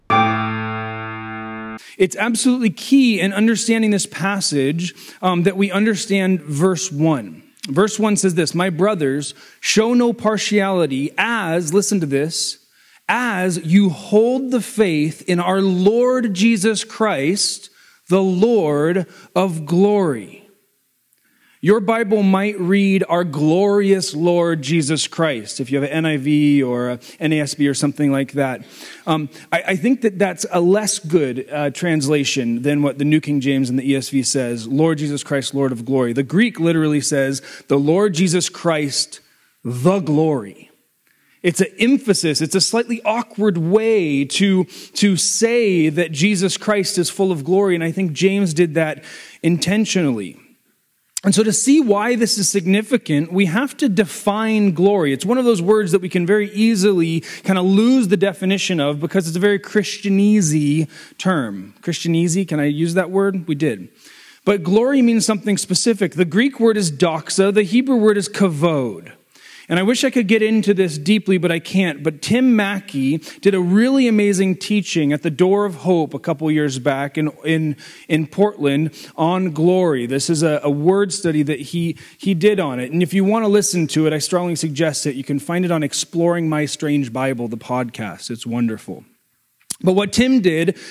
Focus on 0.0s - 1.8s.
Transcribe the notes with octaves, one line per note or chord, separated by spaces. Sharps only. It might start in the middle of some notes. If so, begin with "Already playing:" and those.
A2 G5 D6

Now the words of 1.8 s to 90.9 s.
It's absolutely key in understanding this passage um, that we understand verse one. Verse 1 says this My brothers, show no partiality as, listen to this, as you hold the faith in our Lord Jesus Christ, the Lord of glory. Your Bible might read our glorious Lord Jesus Christ, if you have an NIV or a NASB or something like that. Um, I, I, think that that's a less good uh, translation than what the New King James and the ESV says Lord Jesus Christ, Lord of glory. The Greek literally says the Lord Jesus Christ, the glory. It's an emphasis. It's a slightly awkward way to, to say that Jesus Christ is full of glory. And I think James did that intentionally. And so, to see why this is significant, we have to define glory. It's one of those words that we can very easily kind of lose the definition of because it's a very Christianese term. Christianese, can I use that word? We did. But glory means something specific. The Greek word is doxa, the Hebrew word is kavod. And I wish I could get into this deeply, but I can't. But Tim Mackie did a really amazing teaching at the Door of Hope a couple years back in, in, in Portland on glory. This is a, a word study that he, he did on it. And if you want to listen to it, I strongly suggest it. You can find it on Exploring My Strange Bible, the podcast. It's wonderful. But what Tim did